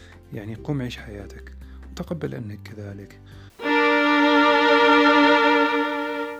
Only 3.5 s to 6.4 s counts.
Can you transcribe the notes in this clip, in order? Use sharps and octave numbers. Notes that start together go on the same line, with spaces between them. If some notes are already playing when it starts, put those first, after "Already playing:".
D4 A#4